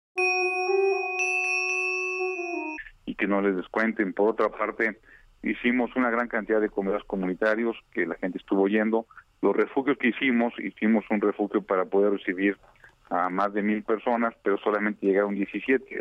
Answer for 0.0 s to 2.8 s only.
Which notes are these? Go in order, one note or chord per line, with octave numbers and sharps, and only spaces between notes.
F#4 D#7
F#4
G4
F#4
E7
D#7
E7
F#4
F4
D#4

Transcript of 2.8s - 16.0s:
y que no les descuenten. Por otra parte, hicimos una gran cantidad de comedores comunitarios que la gente estuvo yendo. Los refugios que hicimos, hicimos un refugio para poder recibir a más de mil personas, pero solamente llegaron 17.